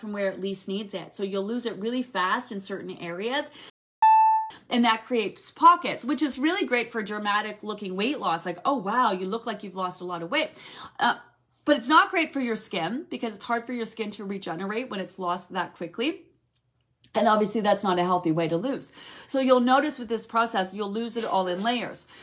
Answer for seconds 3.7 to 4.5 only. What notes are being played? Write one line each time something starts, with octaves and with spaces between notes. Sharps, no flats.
A5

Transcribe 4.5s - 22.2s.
and that creates pockets, which is really great for dramatic looking weight loss. Like, oh wow, you look like you've lost a lot of weight. Uh, but it's not great for your skin because it's hard for your skin to regenerate when it's lost that quickly. And obviously, that's not a healthy way to lose. So you'll notice with this process, you'll lose it all in layers.